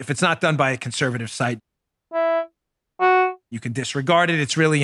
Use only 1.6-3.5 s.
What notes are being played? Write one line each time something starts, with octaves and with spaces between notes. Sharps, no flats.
E4
F#4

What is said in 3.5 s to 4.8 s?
you can disregard it. It's really